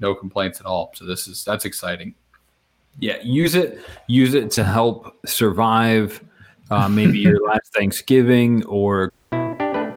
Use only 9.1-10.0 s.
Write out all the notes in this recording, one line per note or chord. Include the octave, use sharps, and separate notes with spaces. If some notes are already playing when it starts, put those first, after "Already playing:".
B2 E4
D4 G4
A3 D4 B4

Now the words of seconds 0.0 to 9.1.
no complaints at all. So this is that's exciting. Yeah, use it use it to help survive uh, maybe your last Thanksgiving or